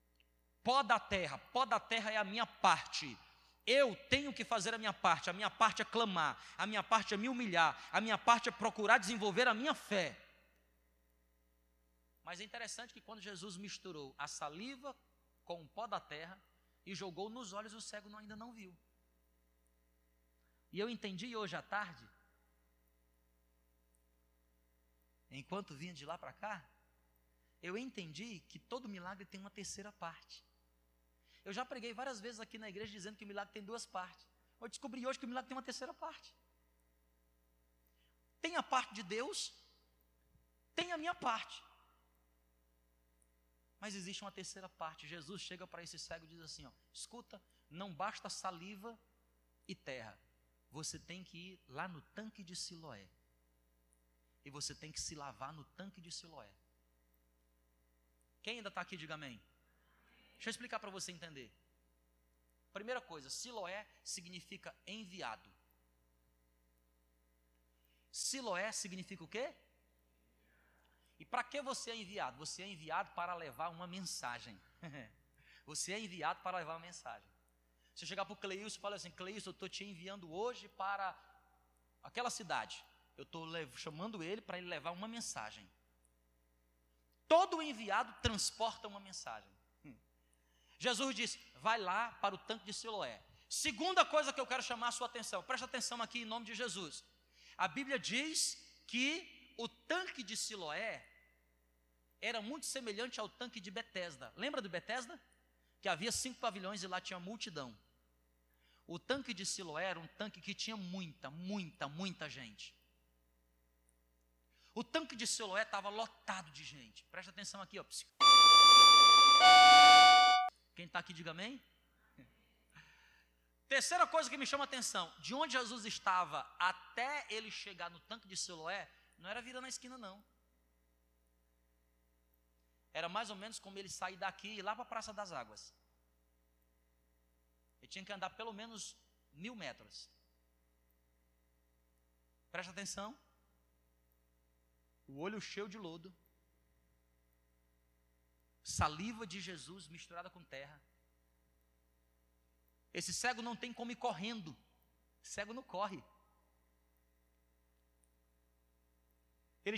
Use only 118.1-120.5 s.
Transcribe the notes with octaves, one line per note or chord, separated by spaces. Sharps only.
D6
F#5 D6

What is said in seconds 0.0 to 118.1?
Pó da terra, pó da terra é a minha parte eu tenho que fazer a minha parte, a minha parte é clamar, a minha parte é me humilhar, a minha parte é procurar desenvolver a minha fé. Mas é interessante que quando Jesus misturou a saliva com o pó da terra e jogou nos olhos, o cego ainda não viu. E eu entendi hoje à tarde, enquanto vinha de lá para cá, eu entendi que todo milagre tem uma terceira parte. Eu já preguei várias vezes aqui na igreja dizendo que o milagre tem duas partes. Eu descobri hoje que o milagre tem uma terceira parte. Tem a parte de Deus, tem a minha parte. Mas existe uma terceira parte. Jesus chega para esse cego e diz assim: ó, escuta, não basta saliva e terra. Você tem que ir lá no tanque de Siloé. E você tem que se lavar no tanque de Siloé. Quem ainda está aqui, diga amém. Deixa eu explicar para você entender. Primeira coisa, Siloé significa enviado. Siloé significa o quê? E para que você é enviado? Você é enviado para levar uma mensagem. você é enviado para levar uma mensagem. Você chegar para o Cleilson e falar assim: Cleilson, eu estou te enviando hoje para aquela cidade. Eu estou chamando ele para ele levar uma mensagem. Todo enviado transporta uma mensagem. Jesus disse: vai lá para o tanque de Siloé. Segunda coisa que eu quero chamar a sua atenção, presta atenção aqui em nome de Jesus. A Bíblia diz que o tanque de Siloé era muito semelhante ao tanque de Betesda. Lembra do Betesda? Que havia cinco pavilhões e lá tinha multidão. O tanque de Siloé era um tanque que tinha muita, muita, muita gente. O tanque de Siloé estava lotado de gente. Presta atenção aqui, ó.